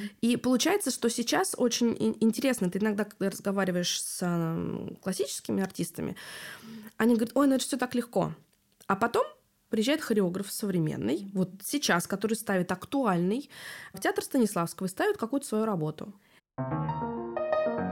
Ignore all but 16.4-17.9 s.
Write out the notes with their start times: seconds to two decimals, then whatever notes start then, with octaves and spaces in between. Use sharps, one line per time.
16.58 C3
16.71 D#2
16.89 A#5
17.01 A#3
17.17 F4
17.37 D#5
17.52 D#5
17.66 A#3
17.78 F#2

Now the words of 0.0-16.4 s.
И получается, что сейчас очень интересно, ты иногда, когда разговариваешь с классическими артистами, они говорят, ой, ну это все так легко. А потом приезжает хореограф современный, вот сейчас, который ставит актуальный, в театр Станиславского и ставит какую-то свою работу.